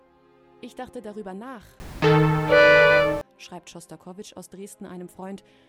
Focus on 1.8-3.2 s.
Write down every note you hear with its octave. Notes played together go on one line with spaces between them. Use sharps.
D#3 A4
B4 D5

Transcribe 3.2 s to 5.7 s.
schreibt Schostakowitsch aus Dresden einem Freund,